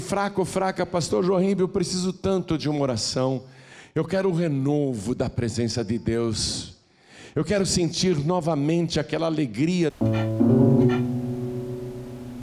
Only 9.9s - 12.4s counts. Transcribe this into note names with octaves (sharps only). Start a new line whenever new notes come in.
A2
A#2
C3
C#3
C3
B2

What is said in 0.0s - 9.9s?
fraco fraca, pastor Joaquim, eu preciso tanto de uma oração. Eu quero o renovo da presença de Deus. Eu quero sentir novamente aquela alegria